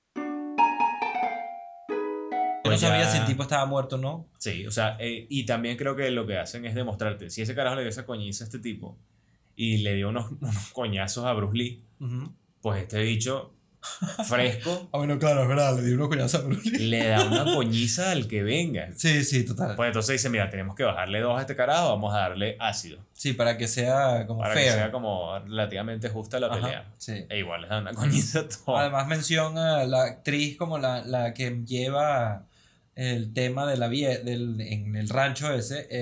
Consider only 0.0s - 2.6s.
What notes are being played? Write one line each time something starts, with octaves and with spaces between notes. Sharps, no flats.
D4 F#4
G#5 A#5
G#5 A#5
G5 A5
F#5
F5 G5
D#4 G#4 B4
E5 F#5